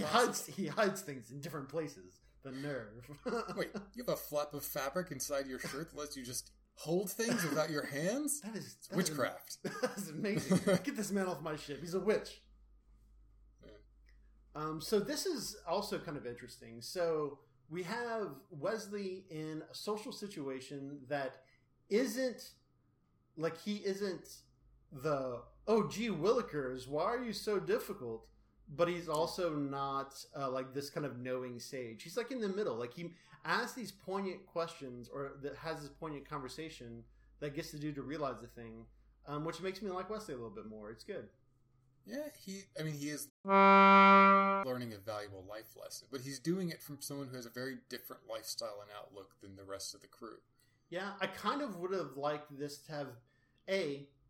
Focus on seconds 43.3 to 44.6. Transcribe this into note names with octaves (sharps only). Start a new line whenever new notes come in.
G3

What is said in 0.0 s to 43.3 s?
hides he hides things in different places. The nerve. Wait, you have a flap of fabric inside your shirt that lets you just hold things without your hands? that is that is- witchcraft. That's amazing. Get this man off my ship. He's a witch. Yeah. Um, so this is also kind of interesting. So we have Wesley in a social situation that isn't like he isn't the oh gee Willikers, why are you so difficult? But he's also not uh, like this kind of knowing sage. He's like in the middle. Like he asks these poignant questions or that has this poignant conversation that gets the dude to realize the thing, um, which makes me like Wesley a little bit more. It's good. Yeah, he. I mean, he is